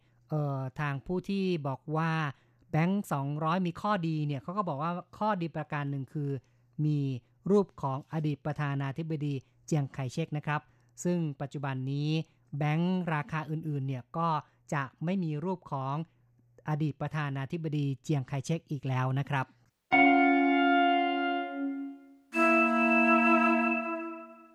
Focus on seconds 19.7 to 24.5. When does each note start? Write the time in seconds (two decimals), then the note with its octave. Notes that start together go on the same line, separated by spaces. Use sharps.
19.93 C#4 F4 F5 F#5
22.34 A#3 E4 E7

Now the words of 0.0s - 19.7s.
เอ่อทางผู้ที่บอกว่าแบงค์ 200 มีข้อดีเนี่ยเขาก็บอกว่าข้อดีประการหนึ่งคือ มีรูปของอดีตประธานาธิบดีเจียงไคเชกนะครับซึ่งปัจจุบันนี้แบงค์ราคาอื่นๆเนี่ยก็จะไม่มีรูปของอดีตประธานาธิบดีเจียงไคเชกอีกแล้วนะครับ